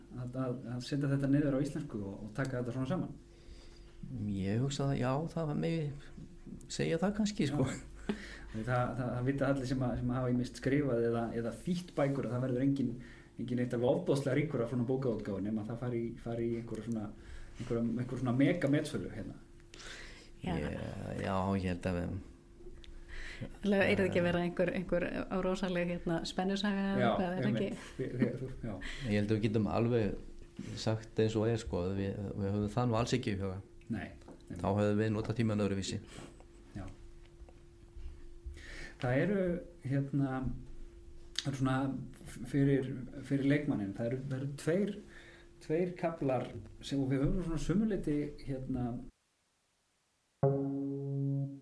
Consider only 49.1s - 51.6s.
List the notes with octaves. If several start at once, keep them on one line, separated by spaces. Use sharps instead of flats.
C#3